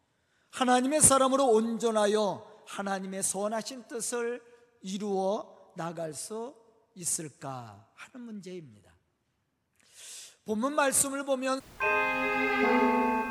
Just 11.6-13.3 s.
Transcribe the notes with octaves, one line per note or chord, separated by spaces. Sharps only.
C4 G#4 D#5 A5 C6 G6 D#7 E7
A3 B3 B4